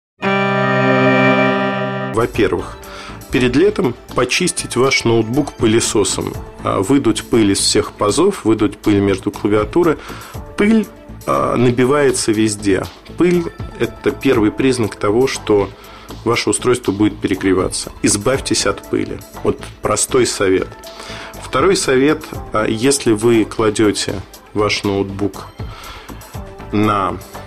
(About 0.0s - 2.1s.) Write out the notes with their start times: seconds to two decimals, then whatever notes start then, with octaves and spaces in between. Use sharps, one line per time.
0.22 C3 G3 D#5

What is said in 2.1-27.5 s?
Во-первых, перед летом почистить ваш ноутбук пылесосом. А, выдуть пыль из всех пазов, выдуть пыль между клавиатуры. Пыль а, набивается везде. Пыль– это первый признак того, что ваше устройство будет перегреваться. Избавьтесь от пыли. Вот простой совет. Второй совет, а, если вы кладете ваш ноутбук на